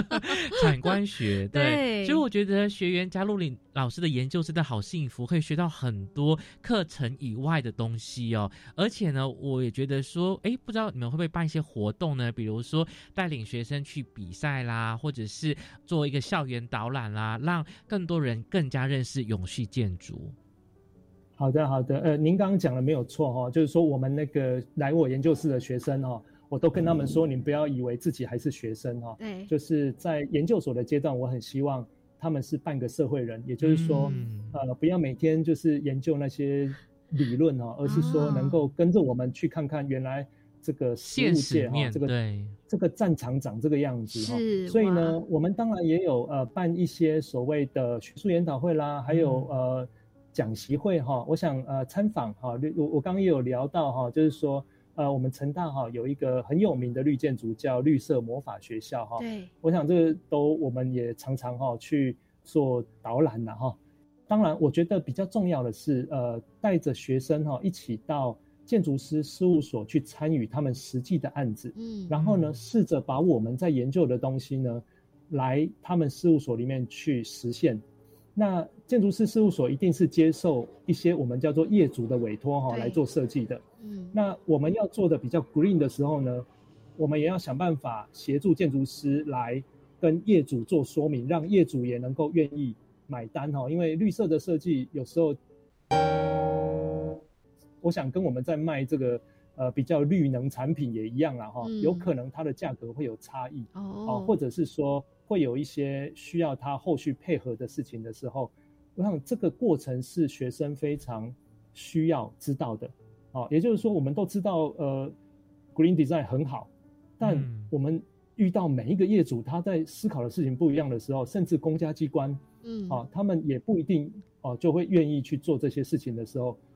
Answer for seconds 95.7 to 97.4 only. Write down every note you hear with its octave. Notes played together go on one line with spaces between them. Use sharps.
E2 D#3 C#4 A#4 G5